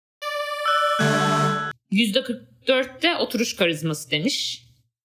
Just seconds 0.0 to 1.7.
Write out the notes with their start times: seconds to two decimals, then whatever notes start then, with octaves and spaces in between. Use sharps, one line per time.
0.22 D5
0.66 E6 F#6
0.99 D3 G3 A3 F#6 G#6